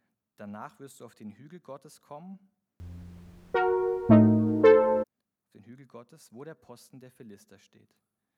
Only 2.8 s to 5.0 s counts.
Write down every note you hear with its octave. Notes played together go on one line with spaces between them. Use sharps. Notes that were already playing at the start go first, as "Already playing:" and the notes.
Already playing: F2
F#4 A#4
A2 A3 D#4
A4 C5